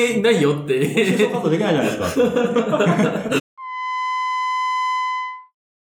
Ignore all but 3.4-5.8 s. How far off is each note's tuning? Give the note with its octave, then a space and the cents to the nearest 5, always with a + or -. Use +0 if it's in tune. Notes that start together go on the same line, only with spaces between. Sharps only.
B5 +45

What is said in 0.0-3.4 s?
みないよっ就て。職活動できないじゃないですか。